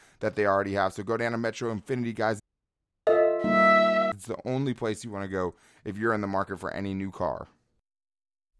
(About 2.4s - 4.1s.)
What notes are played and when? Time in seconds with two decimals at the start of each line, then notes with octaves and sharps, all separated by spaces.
3.07 F4 A4 D#5 E5
3.44 G3 A#3 D#4 E5